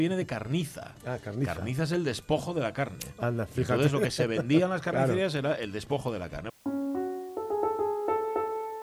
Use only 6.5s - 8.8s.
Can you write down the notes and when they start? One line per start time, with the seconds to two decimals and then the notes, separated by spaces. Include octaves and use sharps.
6.66 C#4
6.95 F#4
7.37 A4
7.50 G#4
7.63 A4
7.79 G#4
8.08 A4
8.36 A4